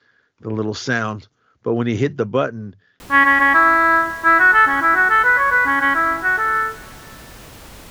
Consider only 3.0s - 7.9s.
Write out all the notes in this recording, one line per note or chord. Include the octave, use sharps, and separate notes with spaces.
C#4
C#4
C#4
E4
E4
F#4
A4
C#4
E4
F#4
A4
B4
C#5
B4
C#4
C#4
E4
F#4
A4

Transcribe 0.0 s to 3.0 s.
the little sound, but when he hit the button,